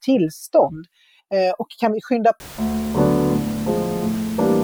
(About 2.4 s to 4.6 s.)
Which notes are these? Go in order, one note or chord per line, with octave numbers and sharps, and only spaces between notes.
D2
D3 F#3 B3 D4
A2
F3 G#3
A2
E3 G3 A#3 D4